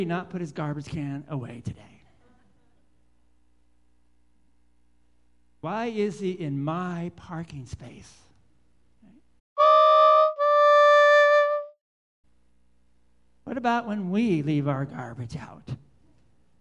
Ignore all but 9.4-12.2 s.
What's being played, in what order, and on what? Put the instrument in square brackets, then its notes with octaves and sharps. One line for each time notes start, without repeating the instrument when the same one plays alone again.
[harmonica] D#5 D6
D5